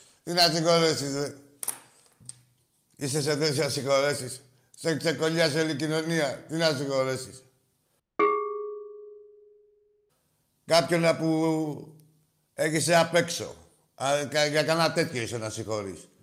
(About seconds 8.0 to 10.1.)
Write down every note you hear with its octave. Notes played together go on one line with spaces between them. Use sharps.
G4 G#4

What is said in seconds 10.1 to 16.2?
Κάποιον να που έχεις απ' έξω. Α, κα- Για κανένα τέτοιο είσαι να συγχωρείς.